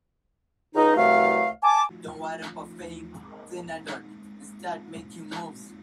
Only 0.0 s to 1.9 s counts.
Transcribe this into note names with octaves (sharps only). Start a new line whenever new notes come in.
C#2 D#4
C2 E3 F#3 A3 F5
G#5 A5 D6